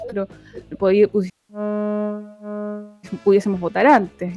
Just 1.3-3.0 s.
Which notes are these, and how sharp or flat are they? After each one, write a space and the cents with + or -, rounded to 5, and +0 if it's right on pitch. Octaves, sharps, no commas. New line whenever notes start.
G#3 +15
G#3 +5